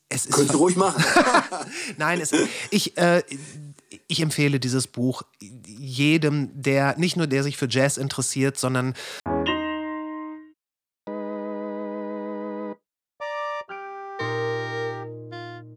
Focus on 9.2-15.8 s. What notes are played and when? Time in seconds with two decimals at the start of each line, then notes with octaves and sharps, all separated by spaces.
9.26 E2 G#3 B3 C#4
9.46 D#4 C6 A#6 E7 F7 G7
11.07 G#3 D#4 B4
13.21 D5 A#5 D6
13.69 G4 F6 G6 D7
14.20 A#2 D#4 A#4 C6
15.32 F4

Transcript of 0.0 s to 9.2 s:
Es ist Könnt ihr ruhig machen. Nein, es, ich, äh, ich empfehle dieses Buch jedem, der nicht nur der sich für Jazz interessiert, sondern